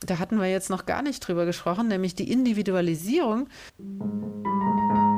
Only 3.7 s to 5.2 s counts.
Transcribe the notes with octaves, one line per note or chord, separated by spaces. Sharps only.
G3
G#2
G#2
G3 B5
A#5
G#2
A#5
G#2
A#5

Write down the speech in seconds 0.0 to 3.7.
Da hatten wir jetzt noch gar nicht drüber gesprochen, nämlich die Individualisierung